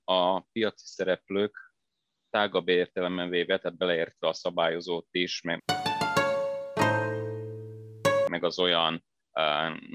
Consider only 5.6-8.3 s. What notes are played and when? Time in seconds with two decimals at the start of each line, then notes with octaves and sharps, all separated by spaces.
5.69 F#5
5.86 A5
6.01 F5
6.17 C#5
6.77 A2 A3 D#4 C5
8.05 C#5